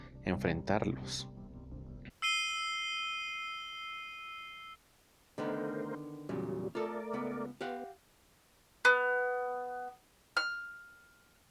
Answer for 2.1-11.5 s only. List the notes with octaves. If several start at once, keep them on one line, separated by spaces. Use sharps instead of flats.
E6 C7 D#7 G7
D3 D#3 A3 B3 A#4 C5
E2 A#2 C#3 F#3 G3
A3 F4 A4 A#4 D5
C#2 B3
B3 G4 F5 F#5
B3
F6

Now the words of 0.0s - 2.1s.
enfrentarlos.